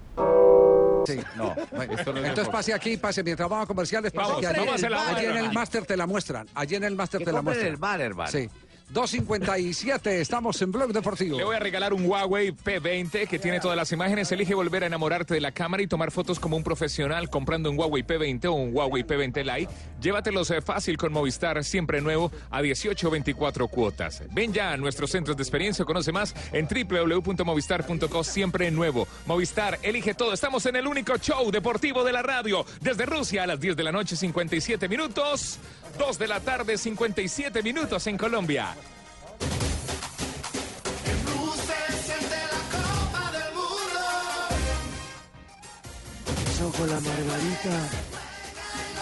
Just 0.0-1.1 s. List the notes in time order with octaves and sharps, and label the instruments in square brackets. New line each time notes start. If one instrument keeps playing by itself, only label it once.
[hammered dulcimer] E3 G3 D#4 C#5